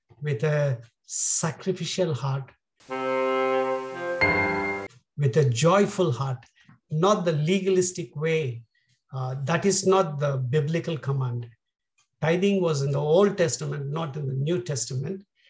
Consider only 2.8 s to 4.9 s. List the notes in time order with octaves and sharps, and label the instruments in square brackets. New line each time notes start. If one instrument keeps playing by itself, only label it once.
[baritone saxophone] C3
F3
[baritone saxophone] G2 [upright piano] C7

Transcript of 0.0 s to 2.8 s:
with a sacrificial heart,